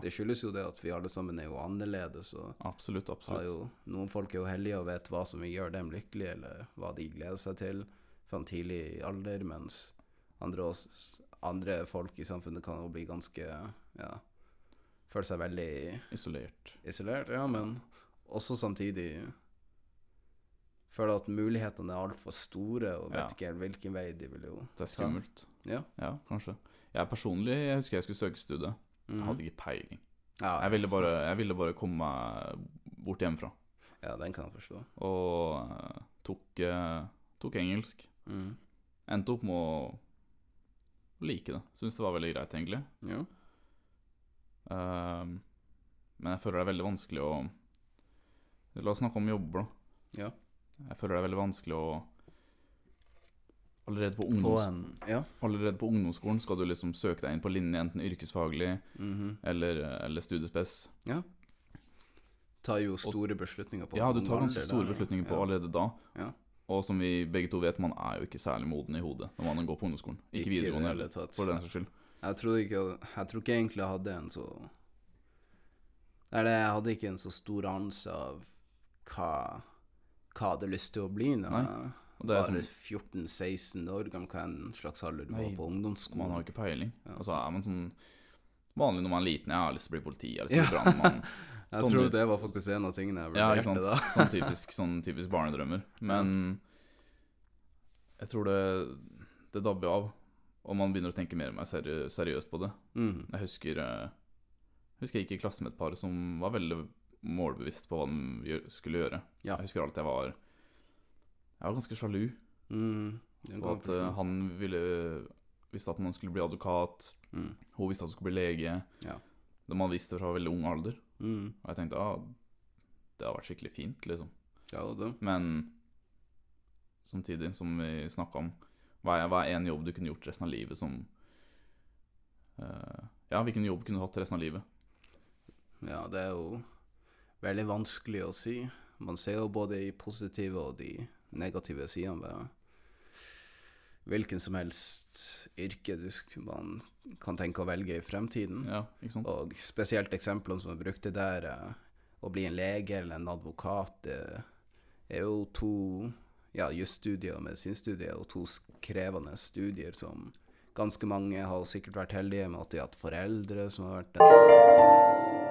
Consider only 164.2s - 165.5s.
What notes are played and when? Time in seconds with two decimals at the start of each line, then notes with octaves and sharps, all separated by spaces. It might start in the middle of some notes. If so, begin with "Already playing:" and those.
Already playing: A4 D#5 G5 C6
164.30 A#4 D5
164.48 D5 F5
164.67 D5 F5
164.78 A5